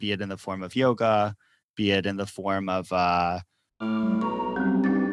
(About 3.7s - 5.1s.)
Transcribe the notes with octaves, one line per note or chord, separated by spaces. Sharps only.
A2 D6 F6
G3
B1 A#5 C#6
F#2 F#3 G3 C4 G4
G2 D4 D#4 A6